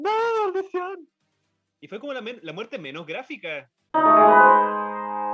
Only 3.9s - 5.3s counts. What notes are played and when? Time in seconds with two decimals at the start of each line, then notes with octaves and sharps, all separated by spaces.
3.94 D#4
4.05 A3
4.17 G#3
4.28 B4
4.39 C5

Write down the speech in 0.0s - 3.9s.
¡No, maldición! Y fue como la, men- la muerte menos gráfica